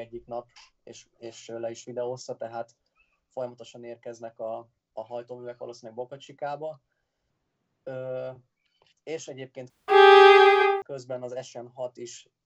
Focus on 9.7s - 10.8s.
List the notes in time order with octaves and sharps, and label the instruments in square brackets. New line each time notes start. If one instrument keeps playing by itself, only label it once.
[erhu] G4 [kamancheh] G#4 G5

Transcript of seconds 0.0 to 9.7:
egyik nap, és, és le is videózta, tehát folyamatosan érkeznek a, a hajtóművek valószínűleg. Ö, és egyébként